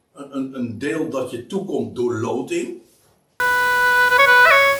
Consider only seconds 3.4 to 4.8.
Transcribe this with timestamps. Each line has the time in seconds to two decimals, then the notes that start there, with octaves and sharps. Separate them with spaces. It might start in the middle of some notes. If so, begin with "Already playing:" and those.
Already playing: B4
4.10 B4
4.19 C#5
4.27 B4
4.46 E5
4.51 C#5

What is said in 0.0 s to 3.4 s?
Een, een, een, deel dat je toekomt door loting.